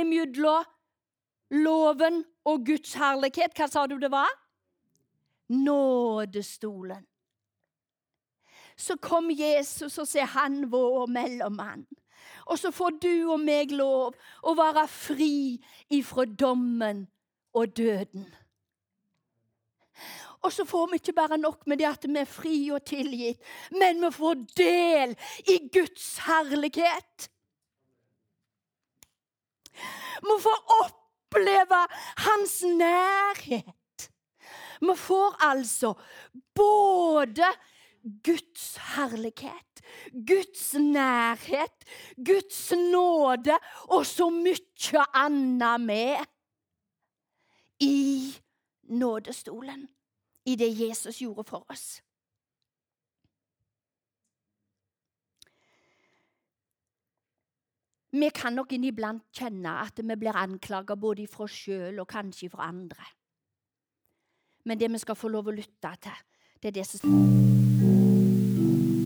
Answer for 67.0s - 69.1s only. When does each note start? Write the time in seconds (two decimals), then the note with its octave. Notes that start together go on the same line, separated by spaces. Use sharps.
67.04 B2 G3 D4
67.79 E3 G3 B3 F#4 A4
68.56 D3 F#3 B3 E4